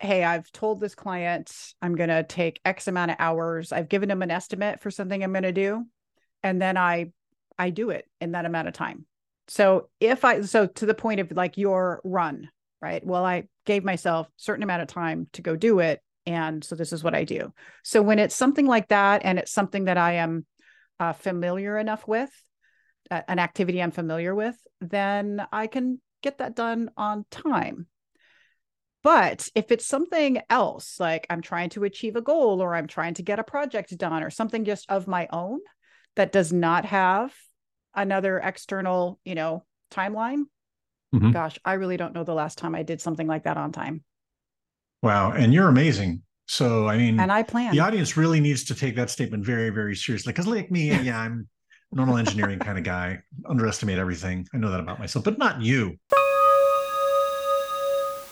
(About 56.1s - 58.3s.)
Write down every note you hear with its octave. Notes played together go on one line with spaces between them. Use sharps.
C#5 D#6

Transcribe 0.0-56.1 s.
hey, I've told this client I'm going to take X amount of hours, I've given them an estimate for something I'm going to do, and then I I do it in that amount of time. So if I so to the point of like your run, right? Well, I gave myself certain amount of time to go do it and so this is what I do. So when it's something like that, and it's something that I am uh, familiar enough with, uh, an activity I'm familiar with, then I can get that done on time. But if it's something else, like I'm trying to achieve a goal or I'm trying to get a project done or something just of my own that does not have another external, you know, timeline, mm-hmm. gosh, I really don't know the last time I did something like that on time. Wow. And you're amazing. So, I mean, and I plan. The audience really needs to take that statement very, very seriously. Because, like me, yeah, I'm normal engineering kind of guy, underestimate everything. I know that about myself, but not you.